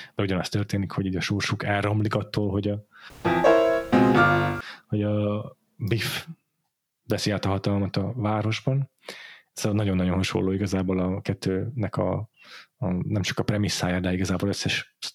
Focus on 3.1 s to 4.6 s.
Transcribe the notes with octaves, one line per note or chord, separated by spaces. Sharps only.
F2 E3 F3
E4 A#4 C5 C#5
C#2 B2 G#3 C4
G1 F4 D6 F6